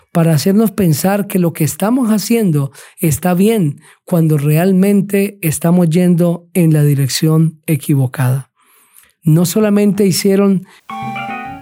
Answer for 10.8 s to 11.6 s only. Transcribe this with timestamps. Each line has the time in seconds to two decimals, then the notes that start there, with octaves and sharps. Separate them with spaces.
10.90 A3 G5 C#6
11.02 C3 G#3 A#3
11.16 D5 E5 F5
11.28 A3 B3 F#4 D#5
11.45 E1 A1 C#4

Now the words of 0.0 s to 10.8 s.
para hacernos pensar que lo que estamos haciendo está bien cuando realmente estamos yendo en la dirección equivocada. No solamente hicieron